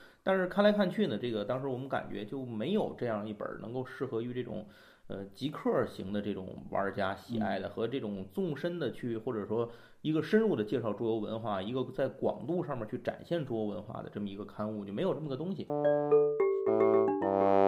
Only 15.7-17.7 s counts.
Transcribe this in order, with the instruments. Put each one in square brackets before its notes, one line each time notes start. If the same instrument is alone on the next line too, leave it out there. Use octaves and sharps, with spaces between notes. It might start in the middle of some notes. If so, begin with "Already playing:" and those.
Already playing: [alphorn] D3
[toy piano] D5
A4
G4
[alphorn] A2 [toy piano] G4
[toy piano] G4
G4
D4
[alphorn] G2 [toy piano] E4
[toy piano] G4